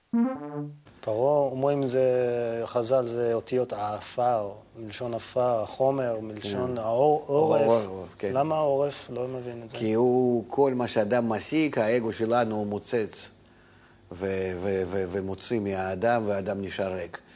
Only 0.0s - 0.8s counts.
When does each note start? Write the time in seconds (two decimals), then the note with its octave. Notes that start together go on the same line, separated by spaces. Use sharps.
0.13 A#3
0.24 C4
0.35 D3